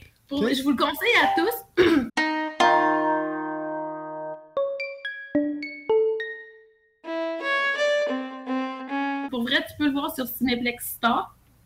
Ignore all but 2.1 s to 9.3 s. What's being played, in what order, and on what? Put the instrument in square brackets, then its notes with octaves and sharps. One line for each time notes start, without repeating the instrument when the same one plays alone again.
[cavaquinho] D#4
[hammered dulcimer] D#3 D#4 [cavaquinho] F4
[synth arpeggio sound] C#5
D7
G#6
D4
C#7
A4
A#6
[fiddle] E4
C#5
D5
C4
C4
C#4